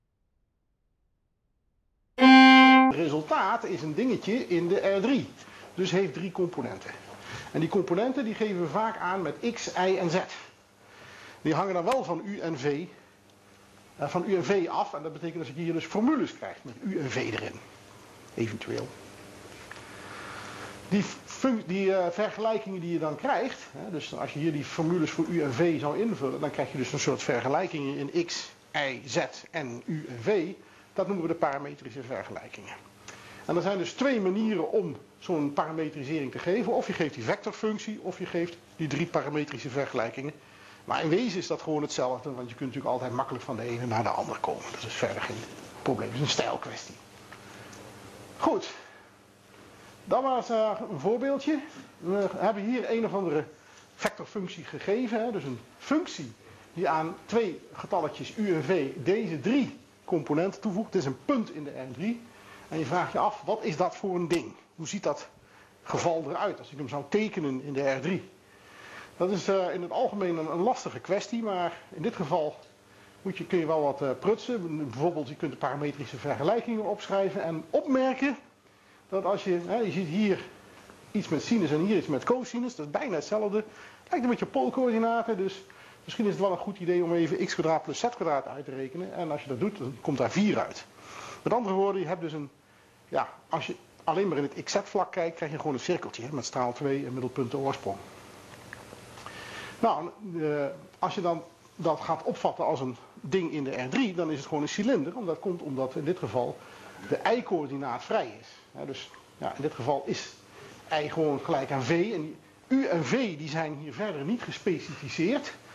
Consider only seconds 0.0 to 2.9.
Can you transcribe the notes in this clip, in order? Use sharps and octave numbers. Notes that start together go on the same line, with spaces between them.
C4